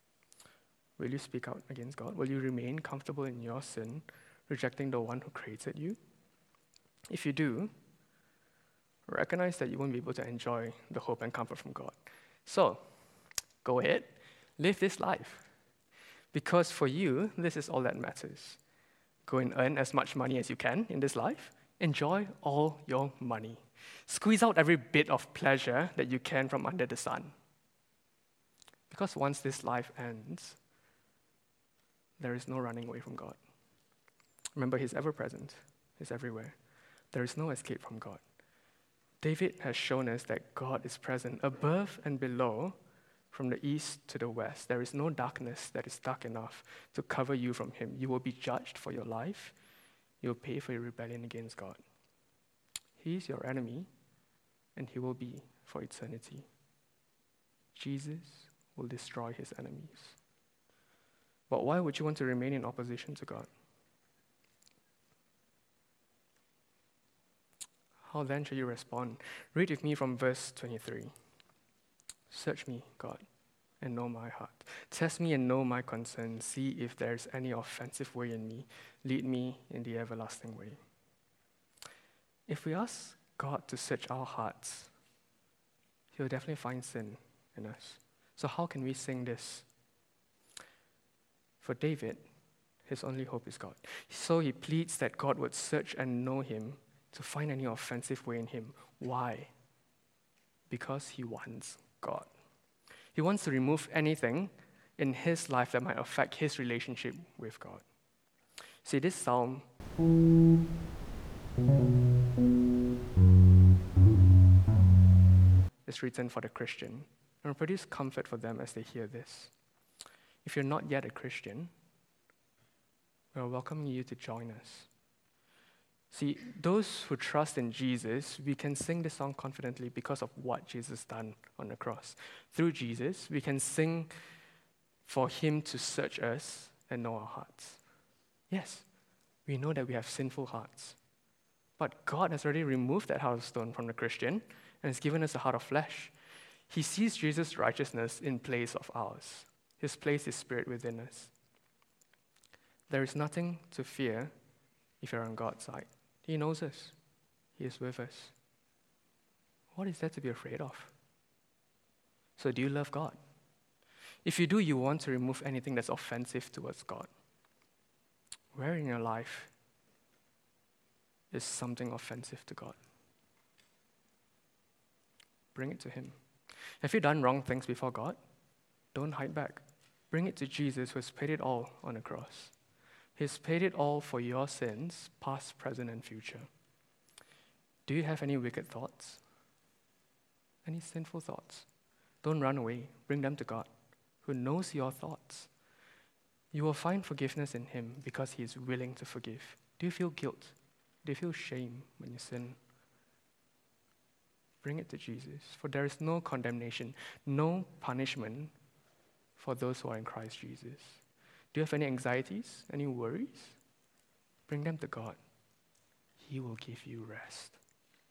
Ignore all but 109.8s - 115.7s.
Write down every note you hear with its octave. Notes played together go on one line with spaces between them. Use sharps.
E3
B2
C#3
B2
B2
F#2
F#2
A2
F#2
A2
F#2